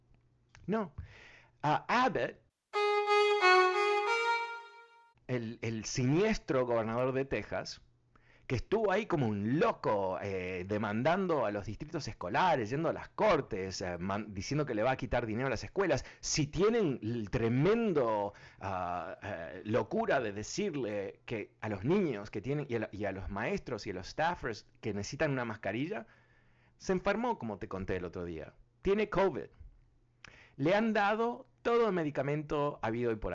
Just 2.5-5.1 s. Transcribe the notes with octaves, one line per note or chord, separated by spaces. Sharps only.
G#4
G#4
F#4
G#4
A#4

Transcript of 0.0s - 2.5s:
No. A Abbott,